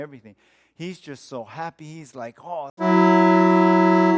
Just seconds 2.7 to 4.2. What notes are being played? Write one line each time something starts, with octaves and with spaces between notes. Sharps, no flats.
F#3 E4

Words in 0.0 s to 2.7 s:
everything. He's just so happy. He's like, oh,